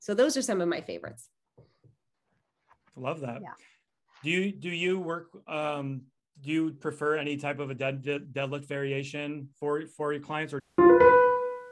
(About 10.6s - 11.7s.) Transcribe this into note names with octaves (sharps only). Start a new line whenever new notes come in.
F4
B4
B4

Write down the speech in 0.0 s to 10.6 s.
So those are some of my favorites. I love that. Yeah. do you do you work um, do you prefer any type of a dead, deadlift variation for for your clients or